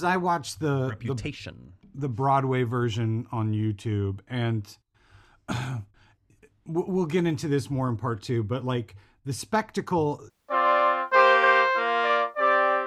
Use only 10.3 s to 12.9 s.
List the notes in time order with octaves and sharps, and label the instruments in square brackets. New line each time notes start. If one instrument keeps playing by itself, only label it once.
[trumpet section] C4 F4 D5
A#3 G4 C5
C5
A#3 F4
D5
C4 G4 D5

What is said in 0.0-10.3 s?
I watched the, the reputation. the Broadway version on YouTube, and we'll we'll get into this more in part two. But like the spectacle,